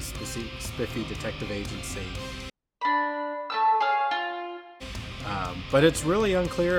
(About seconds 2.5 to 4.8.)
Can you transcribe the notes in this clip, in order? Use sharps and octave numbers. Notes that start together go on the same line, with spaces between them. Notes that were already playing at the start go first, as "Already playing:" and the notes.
D4 B5
A3 A5 E6
G#4 C#5 F5
F4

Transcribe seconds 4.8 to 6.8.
Um, but it's really unclear